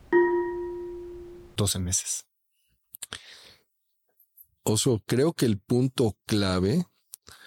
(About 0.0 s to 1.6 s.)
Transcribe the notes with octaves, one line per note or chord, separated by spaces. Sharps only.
F4